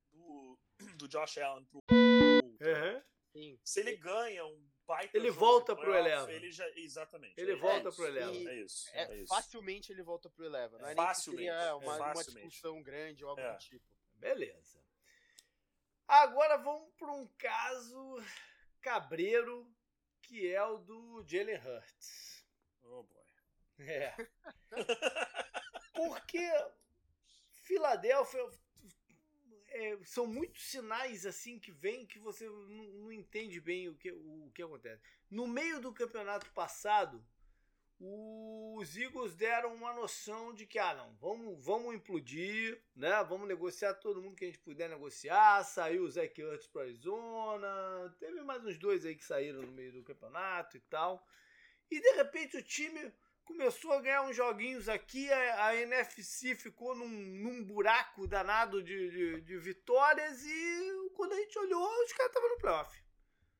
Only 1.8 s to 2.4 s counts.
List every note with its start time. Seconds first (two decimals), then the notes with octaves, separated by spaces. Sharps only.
1.90 A#3 B4
2.21 D4